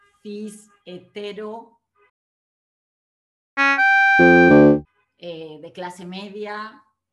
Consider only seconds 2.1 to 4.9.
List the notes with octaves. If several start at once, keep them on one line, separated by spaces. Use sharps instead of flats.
C#4
G5
F2
D2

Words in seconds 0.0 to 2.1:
cis, hetero,